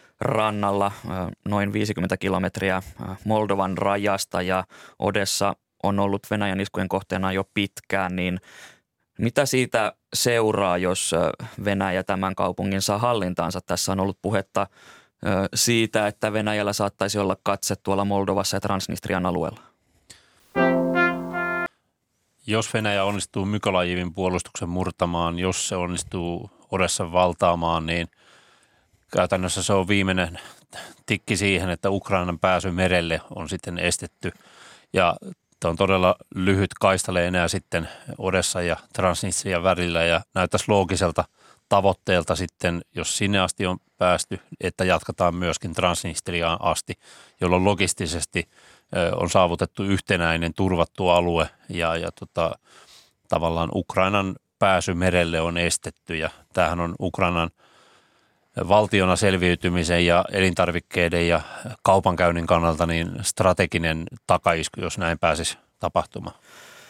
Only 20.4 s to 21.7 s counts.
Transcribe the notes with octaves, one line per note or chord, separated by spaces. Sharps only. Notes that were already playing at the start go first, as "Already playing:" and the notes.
C2 C3 F3 C4 G4
F4
F4